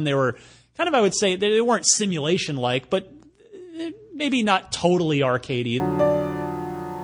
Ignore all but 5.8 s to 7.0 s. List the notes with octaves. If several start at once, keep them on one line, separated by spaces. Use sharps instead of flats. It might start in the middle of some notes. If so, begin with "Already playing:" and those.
Already playing: F2 D3 F#3
D5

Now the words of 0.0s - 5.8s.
They were kind of I would say they, weren't simulation like, but maybe not totally arcadey.